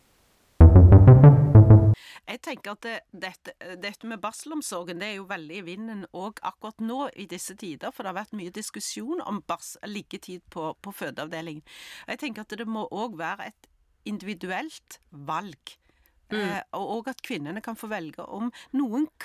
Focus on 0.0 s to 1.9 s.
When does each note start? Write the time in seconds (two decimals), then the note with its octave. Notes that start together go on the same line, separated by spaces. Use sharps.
0.61 E2
0.75 F#2
0.92 G2
1.07 C3
1.23 D3
1.55 A2
1.70 A2